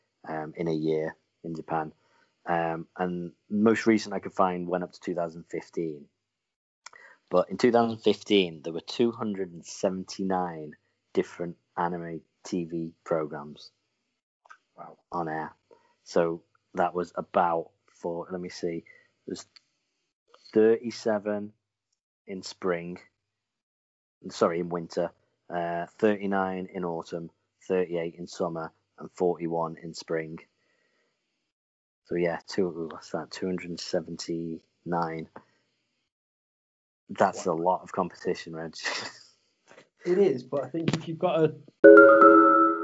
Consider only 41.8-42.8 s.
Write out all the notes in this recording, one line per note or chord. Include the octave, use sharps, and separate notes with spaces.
E4 G#4 C#5 F#6
F6
D#6
E4 G#4 C#5 E6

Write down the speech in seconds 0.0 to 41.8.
um, in a year in Japan. Um, and most recent I could find went up to 2015. But in 2015, there were 279 different anime TV programs Wow. on air. So that was about for let me see, there's 37 in spring. Sorry, in winter. Uh, 39 in autumn, 38 in summer, and 41 in spring. So yeah, two what's that? 279. That's a lot of competition, Reg. It is, but I think if you've got a,